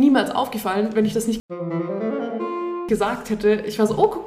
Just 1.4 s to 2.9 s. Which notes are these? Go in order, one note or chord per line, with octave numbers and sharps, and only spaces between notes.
F3
E3
E3
F3
G3
A3
C#4
A#3
A3
F4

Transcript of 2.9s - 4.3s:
gesagt hätte. Ich war so, oh, guck